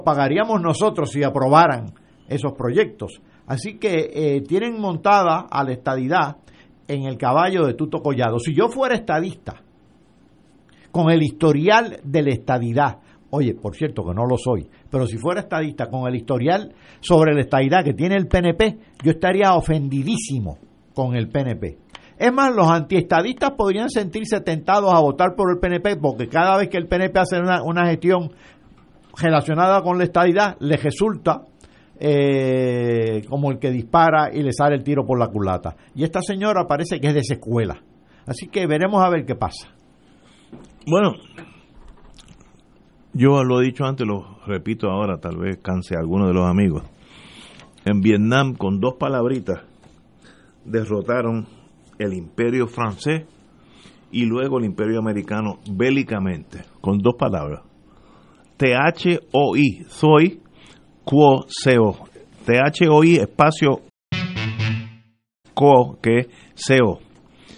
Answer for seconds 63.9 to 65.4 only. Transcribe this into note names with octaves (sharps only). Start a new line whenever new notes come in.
F#3
A2
A2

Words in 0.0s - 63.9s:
pagaríamos nosotros si aprobaran esos proyectos. Así que eh, tienen montada a la estadidad en el caballo de Tuto Collado. Si yo fuera estadista, con el historial de la estadidad, oye, por cierto que no lo soy, pero si fuera estadista con el historial sobre la estadidad que tiene el PNP, yo estaría ofendidísimo con el PNP. Es más, los antiestadistas podrían sentirse tentados a votar por el PNP porque cada vez que el PNP hace una, una gestión relacionada con la estadidad, les resulta eh, como el que dispara y le sale el tiro por la culata. Y esta señora parece que es de esa escuela. Así que veremos a ver qué pasa. Bueno, yo lo he dicho antes, lo repito ahora, tal vez canse a alguno de los amigos. En Vietnam, con dos palabritas, derrotaron el imperio francés y luego el imperio americano bélicamente, con dos palabras. T-H-O-I, soy, quo, seo. T-H-O-I, espacio,